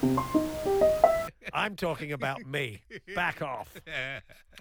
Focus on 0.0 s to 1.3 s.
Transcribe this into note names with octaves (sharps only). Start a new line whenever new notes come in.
C3
C6
D#4
G4
D#5
E5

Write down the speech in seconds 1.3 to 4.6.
I'm talking about me. Back off. Uh,